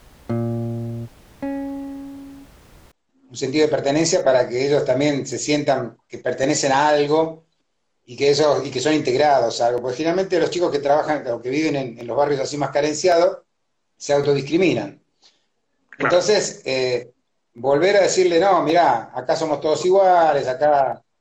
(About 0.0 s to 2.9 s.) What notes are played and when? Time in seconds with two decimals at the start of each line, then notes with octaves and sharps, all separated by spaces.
0.29 A#2
1.42 C#4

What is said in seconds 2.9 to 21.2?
un sentido de pertenencia para que ellos también se sientan que pertenecen a algo y que, eso, y que son integrados algo. Porque finalmente los chicos que trabajan o que viven en, los barrios así más carenciados se autodiscriminan. Entonces, eh, volver a decirle, no, mira, acá somos todos iguales, acá